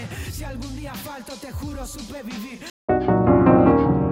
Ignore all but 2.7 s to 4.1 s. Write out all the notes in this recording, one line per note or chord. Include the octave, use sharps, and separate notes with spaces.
C2 D#4 F#4
A#2 F#3 D#4 F#4
C2 C#4 F4
A#2 F#3 C4 D#4
D#2 A#3 C#4
C#3 F#3